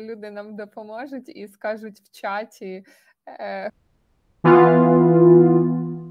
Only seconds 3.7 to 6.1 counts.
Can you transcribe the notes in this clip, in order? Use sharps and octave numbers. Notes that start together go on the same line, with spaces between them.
E3 B3 F4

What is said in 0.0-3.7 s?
люди нам допоможуть і скажуть в чаті, е,